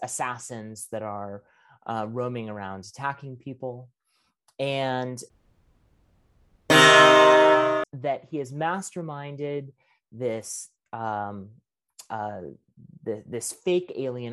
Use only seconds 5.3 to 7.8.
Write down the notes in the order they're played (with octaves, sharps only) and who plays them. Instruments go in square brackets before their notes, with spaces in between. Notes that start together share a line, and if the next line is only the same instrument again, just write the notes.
[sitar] C3 D#3 D#4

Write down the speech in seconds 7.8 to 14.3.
that he has masterminded this um, uh, this fake alien